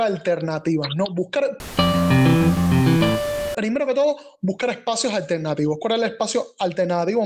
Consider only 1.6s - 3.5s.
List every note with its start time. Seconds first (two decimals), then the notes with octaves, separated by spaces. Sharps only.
1.79 F2 D5
1.94 F2
2.10 C3
2.26 E3
2.41 F2
2.57 F2
2.72 C3
2.86 E3
3.01 A2 D5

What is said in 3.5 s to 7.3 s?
primero que todo, buscar espacios alternativos. ¿Cuál es el espacio alternativo